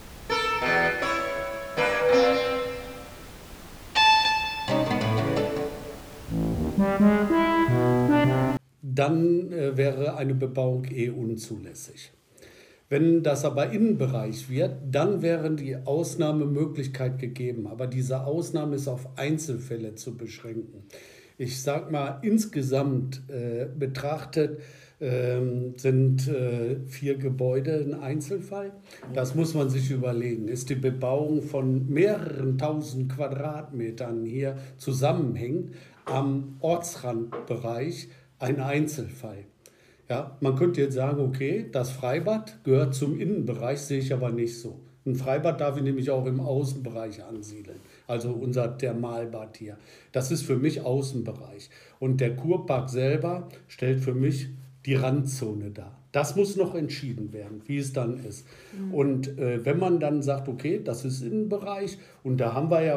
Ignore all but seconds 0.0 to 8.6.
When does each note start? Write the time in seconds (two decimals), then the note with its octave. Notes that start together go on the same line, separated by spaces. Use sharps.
0.30 A4 A#4
0.62 E2 B2
1.02 E4 C#5
1.77 G2 A#3 B4
2.09 A#2 C4
2.32 C4
3.95 A5
4.68 C3 C#4 D#4
4.86 D#3 B3
5.01 A2 B4
5.17 E2 C#3 E3
5.36 D4 A4
5.56 E2
6.28 A1
6.54 D#2
6.78 G3
7.00 G#3
7.30 E4
7.68 B2
8.09 D4
8.24 C3